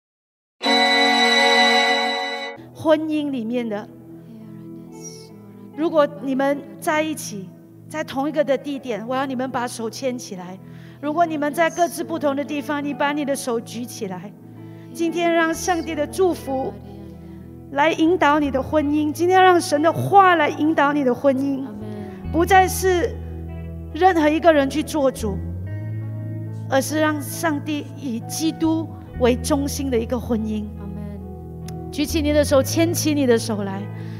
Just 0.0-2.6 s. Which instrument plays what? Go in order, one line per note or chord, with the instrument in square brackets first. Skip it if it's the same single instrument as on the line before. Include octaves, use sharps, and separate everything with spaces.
[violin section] A#3 C#4 F#5 B6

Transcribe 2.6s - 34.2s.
婚姻里面的，如果你们在一起，在同一个的地点，我要你们把手牵起来。如果你们在各自不同的地方，你把你的手举起来。今天让上帝的祝福来引导你的婚姻，今天让神的话来引导你的婚姻，不再是任何一个人去做主，而是让上帝以基督为中心的一个婚姻。举起你的手，牵起你的手来，